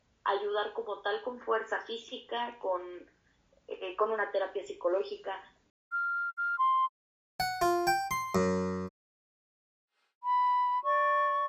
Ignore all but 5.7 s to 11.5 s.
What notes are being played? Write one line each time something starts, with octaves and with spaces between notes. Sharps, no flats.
F6
F6
C6
F#5
F4
G5
C6
F#2
B5
D5 C#6